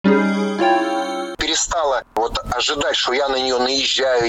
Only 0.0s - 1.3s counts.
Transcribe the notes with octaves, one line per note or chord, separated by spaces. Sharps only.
G3 C#4 D#4 G#4
E4 F4 C#5 G5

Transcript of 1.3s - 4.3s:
перестала вот ожидать, что я на нее наезжаю,